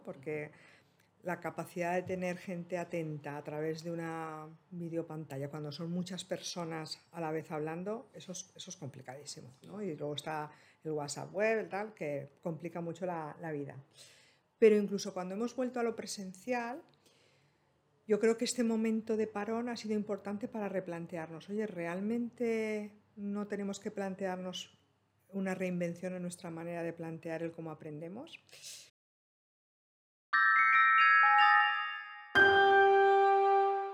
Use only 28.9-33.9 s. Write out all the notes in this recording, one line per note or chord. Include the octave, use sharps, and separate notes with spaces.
D6 E6 G6 A6 A#6
C7 C#7
E6 A#6 D7
G#6 D#7 F7
G#5 A#6
D#6 A6 A#6 F7
G4 G6